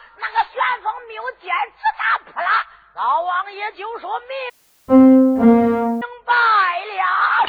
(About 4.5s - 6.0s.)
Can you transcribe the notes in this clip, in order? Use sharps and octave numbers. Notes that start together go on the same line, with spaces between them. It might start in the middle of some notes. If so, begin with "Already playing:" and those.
C4
A#3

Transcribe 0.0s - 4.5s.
那个旋风没有剑，直打扑啦。老王爷就说明